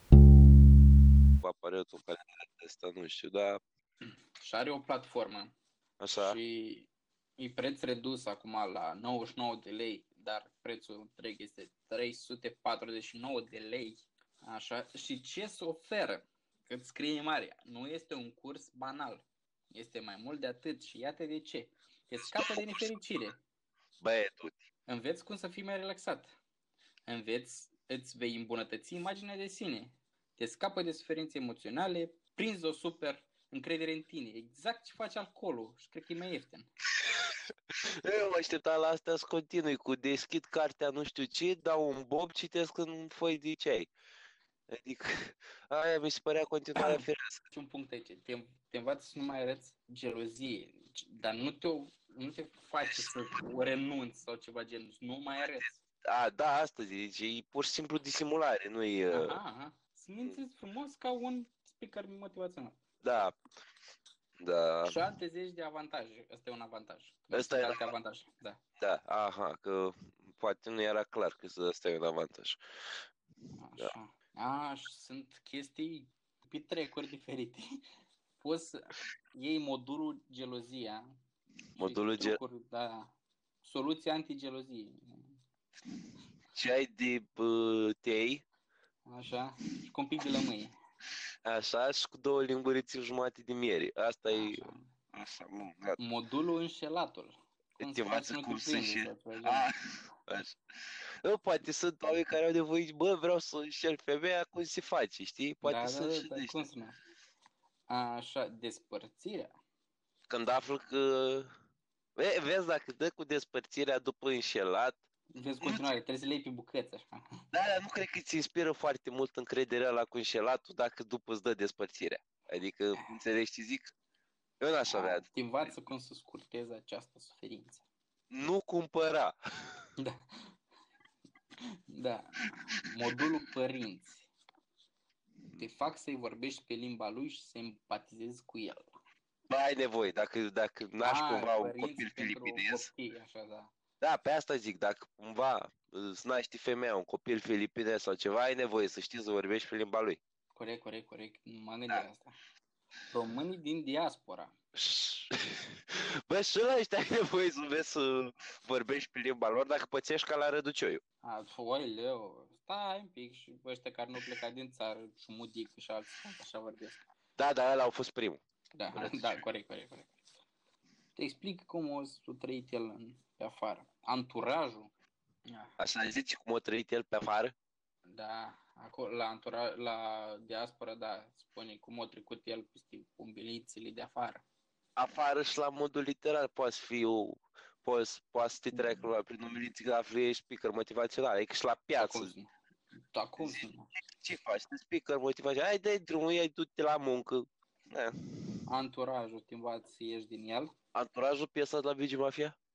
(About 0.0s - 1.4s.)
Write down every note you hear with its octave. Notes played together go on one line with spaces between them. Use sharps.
C#2